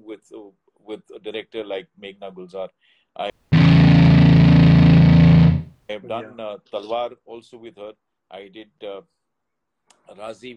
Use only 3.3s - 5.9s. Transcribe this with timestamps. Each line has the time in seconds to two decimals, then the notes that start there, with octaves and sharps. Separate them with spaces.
3.53 E2 C#3